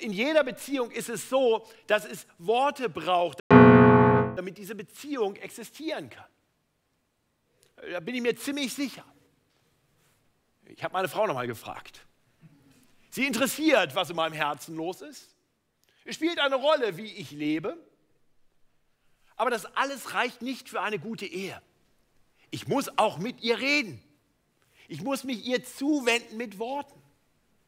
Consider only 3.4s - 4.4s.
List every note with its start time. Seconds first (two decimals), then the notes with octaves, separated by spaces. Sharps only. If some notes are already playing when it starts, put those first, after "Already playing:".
3.51 F#1 B2